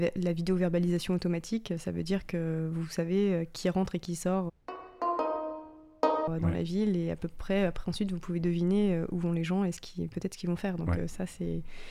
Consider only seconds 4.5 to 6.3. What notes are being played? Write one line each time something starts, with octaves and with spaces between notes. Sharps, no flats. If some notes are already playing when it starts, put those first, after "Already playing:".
F#4
F4
D#4
D#4